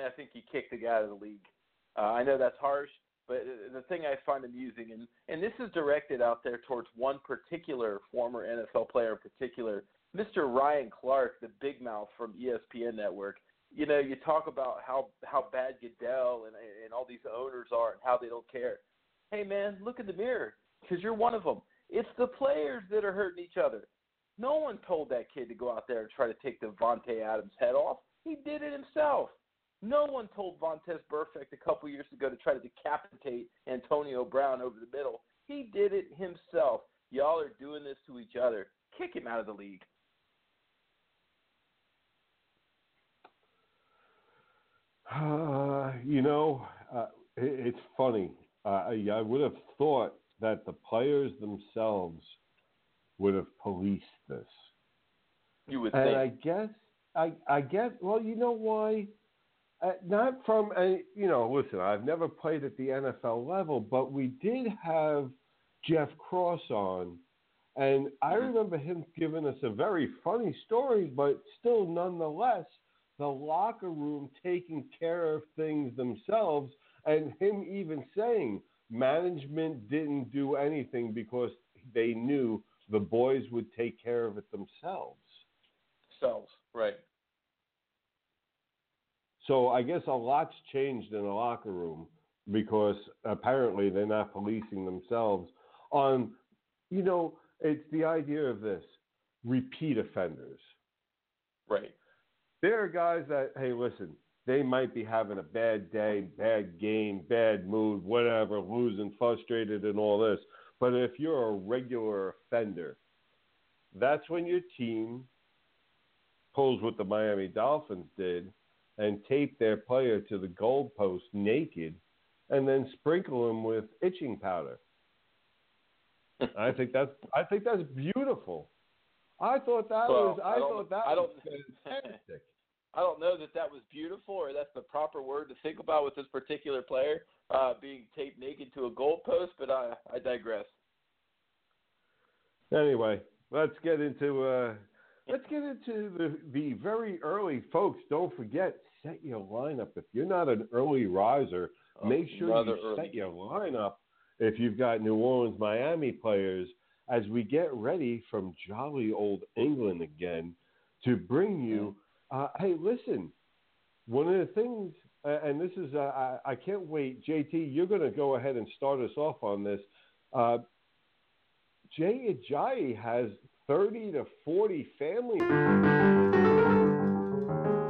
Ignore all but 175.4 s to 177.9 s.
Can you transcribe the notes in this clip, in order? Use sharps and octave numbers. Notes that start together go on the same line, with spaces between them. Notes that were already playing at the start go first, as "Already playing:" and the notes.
Already playing: F4
D3
G2
D3
G3
G2
G2 F#4
D3 A4
A#4
G2 A4
D3
G2
G3
C#3
D#2
G#3